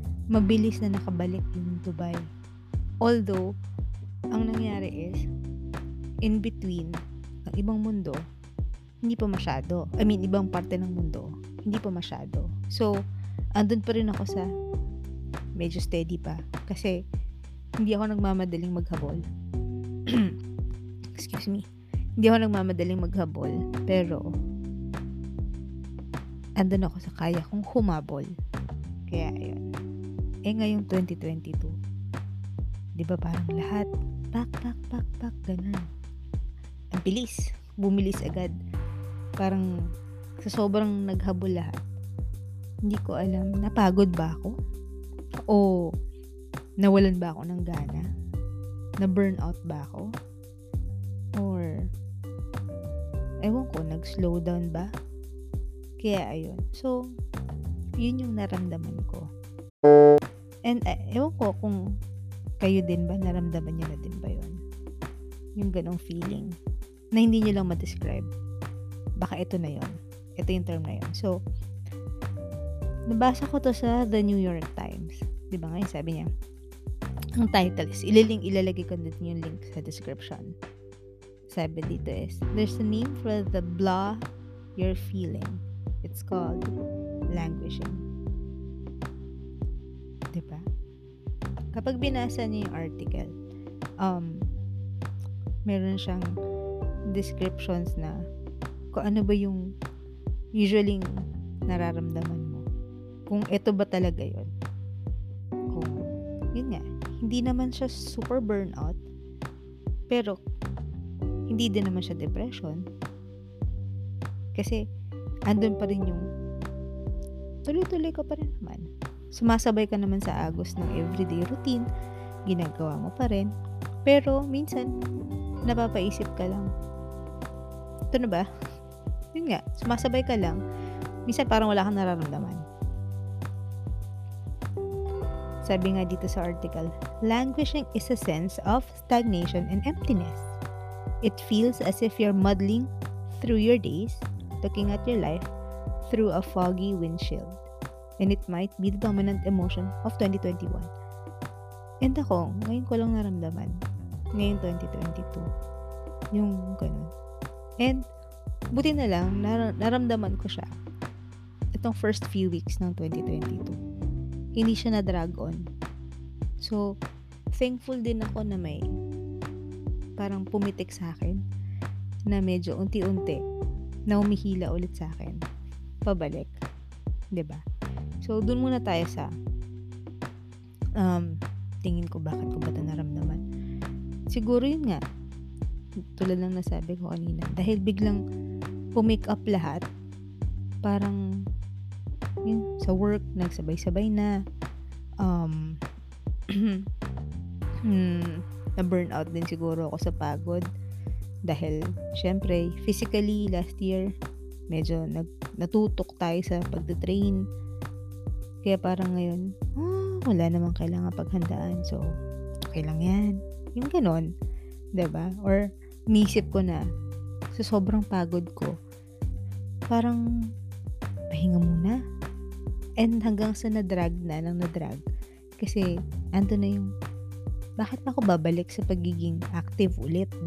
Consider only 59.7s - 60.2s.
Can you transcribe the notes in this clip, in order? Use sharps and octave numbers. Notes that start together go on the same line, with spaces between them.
D3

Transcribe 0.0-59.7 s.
mabilis na nakabalik yung Dubai. Although, ang nangyari is, in between, ng ibang mundo, hindi pa masyado. I mean, ibang parte ng mundo, hindi pa masyado. So, andun pa rin ako sa medyo steady pa. Kasi, hindi ako nagmamadaling maghabol. Excuse me. Hindi ako nagmamadaling maghabol. Pero, andun ako sa kaya kong humabol. Kaya, ayun. Eh, ngayong 2022, di ba parang lahat, pak, pak, pak, pak, ganun. Ang bilis. Bumilis agad. Parang, sa sobrang naghabol lahat, hindi ko alam, napagod ba ako? O, nawalan ba ako ng gana? Na burnout ba ako? Or, ewan ko, nag-slow down ba? Kaya ayun. So, yun yung naramdaman ko.